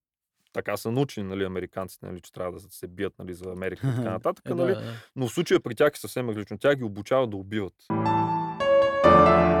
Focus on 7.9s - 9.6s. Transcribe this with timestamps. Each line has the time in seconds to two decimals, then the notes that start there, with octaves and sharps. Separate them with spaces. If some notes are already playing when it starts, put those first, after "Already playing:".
Already playing: A2 E3 G3
8.06 A5
8.60 C#5
8.82 C#5
9.04 E2 D3 F3 A3 D5
9.26 E5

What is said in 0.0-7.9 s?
така са научени, нали, американците, нали, че трябва да се бият, нали, за Америка и така нататък, Е, нали, да, да. но в случая при тях е съвсем различно. Тях ги обучават да убиват.